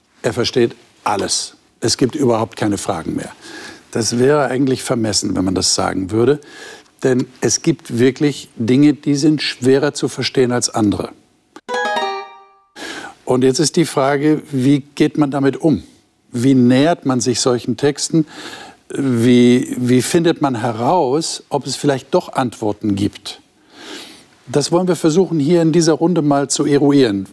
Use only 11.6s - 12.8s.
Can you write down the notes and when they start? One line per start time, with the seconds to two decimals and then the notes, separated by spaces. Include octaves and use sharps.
11.69 B4
11.74 G#5
11.85 D#5
11.96 A#5
12.01 G4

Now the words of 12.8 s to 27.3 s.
Und jetzt ist die Frage, wie geht man damit um? Wie nähert man sich solchen Texten? Wie, wie findet man heraus, ob es vielleicht doch Antworten gibt? Das wollen wir versuchen, hier in dieser Runde mal zu eruieren.